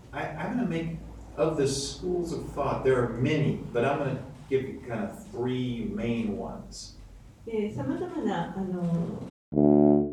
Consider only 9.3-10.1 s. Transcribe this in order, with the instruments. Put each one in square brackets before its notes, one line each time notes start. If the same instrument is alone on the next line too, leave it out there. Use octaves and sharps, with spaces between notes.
[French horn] D2